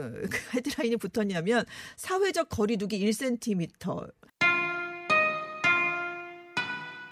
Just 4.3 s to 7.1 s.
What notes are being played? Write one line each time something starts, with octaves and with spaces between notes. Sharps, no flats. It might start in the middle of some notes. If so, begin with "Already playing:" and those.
F4
D#5
F4
B4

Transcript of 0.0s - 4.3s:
그 헤드라인이 붙었냐면 사회적 거리두기 1cm